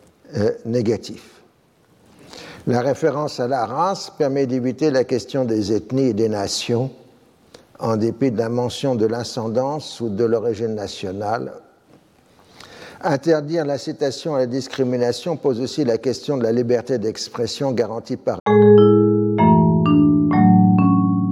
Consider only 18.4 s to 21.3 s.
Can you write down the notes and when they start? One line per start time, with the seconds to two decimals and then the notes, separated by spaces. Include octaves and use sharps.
18.46 A2 G#3 G#4
18.62 G#4
18.78 E4
19.38 F#2 E3 A3
19.86 D4
20.31 A2 F#3 A3
20.79 C#4